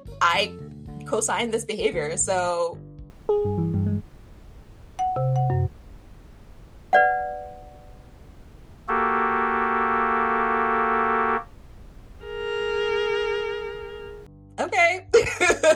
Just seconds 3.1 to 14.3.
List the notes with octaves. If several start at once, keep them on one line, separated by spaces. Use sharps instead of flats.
G#4
G2
E3
G2
G#3
F#5
C3
F#5
F#2
B4 D5 F#5
A#3 F#4 G4 A4
G#4 A#4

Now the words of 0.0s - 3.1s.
I co-sign this behavior. So,